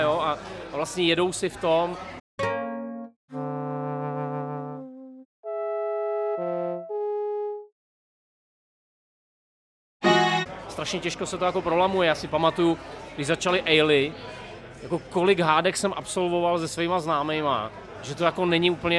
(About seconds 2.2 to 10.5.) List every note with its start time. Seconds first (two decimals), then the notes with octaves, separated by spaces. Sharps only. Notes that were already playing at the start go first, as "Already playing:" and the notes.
2.39 A#3 C#4
3.31 D3 C4
5.46 G#4 E5
6.38 F3
6.91 G#4
10.04 E3 G#3 F4 F#4 D#5 F#5 G#5 A#6